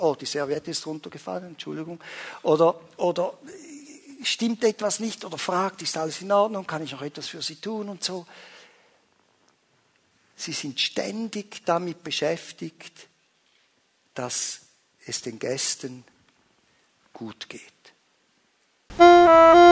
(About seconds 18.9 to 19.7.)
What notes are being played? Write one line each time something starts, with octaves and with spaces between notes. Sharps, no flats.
F4
E4
F4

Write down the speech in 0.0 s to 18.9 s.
Oh, die Serviette ist runtergefallen, Entschuldigung. Oder, oder stimmt etwas nicht? Oder fragt, ist alles in Ordnung? Kann ich noch etwas für Sie tun? Und so. Sie sind ständig damit beschäftigt, dass es den Gästen gut geht.